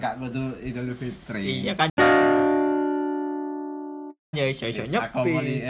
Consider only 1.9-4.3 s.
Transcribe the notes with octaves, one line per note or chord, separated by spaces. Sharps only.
D4 F#4 D#5 F5